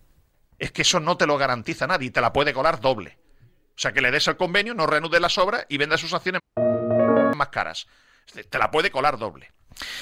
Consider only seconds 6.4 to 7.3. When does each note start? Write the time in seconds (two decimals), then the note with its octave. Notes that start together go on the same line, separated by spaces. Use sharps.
6.57 A#2 D#5
6.74 A#2
6.90 A#2 D#5
6.99 C#5
7.08 C#4 A#4
7.17 C#5